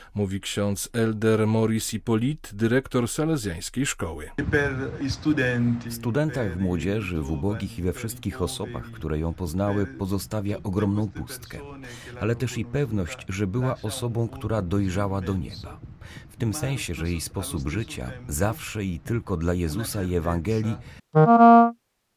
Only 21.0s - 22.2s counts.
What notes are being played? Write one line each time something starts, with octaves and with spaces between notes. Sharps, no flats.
D#3
A#3
A#3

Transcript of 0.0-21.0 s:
mówi ksiądz Elder Maurice Hippolyte, dyrektor salezjańskiej szkoły. W studentach, w młodzieży, w ubogich i we wszystkich osobach, które ją poznały, pozostawia ogromną pustkę, ale też i pewność, że była osobą, która dojrzała do nieba. W tym sensie, że jej sposób życia, zawsze i tylko dla Jezusa i Ewangelii,